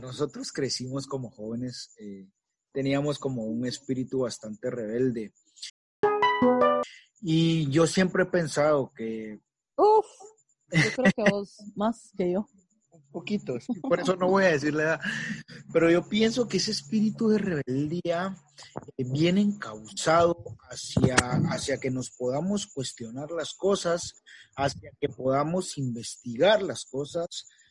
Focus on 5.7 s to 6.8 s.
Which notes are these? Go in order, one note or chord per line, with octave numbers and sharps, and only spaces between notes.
G#4
B5
B3
D5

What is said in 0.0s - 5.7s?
nosotros crecimos como jóvenes, eh, teníamos como un espíritu bastante rebelde.